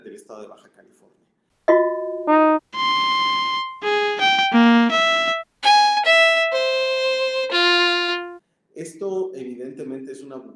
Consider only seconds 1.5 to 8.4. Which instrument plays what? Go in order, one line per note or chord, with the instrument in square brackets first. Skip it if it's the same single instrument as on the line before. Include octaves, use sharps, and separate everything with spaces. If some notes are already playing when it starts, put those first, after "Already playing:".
[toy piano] F4 F#4 D#5
[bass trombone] D#4
[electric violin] C6
G#4
G5
A#3
E5
[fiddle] G#5
E5
C5
F4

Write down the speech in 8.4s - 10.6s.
Esto evidentemente es una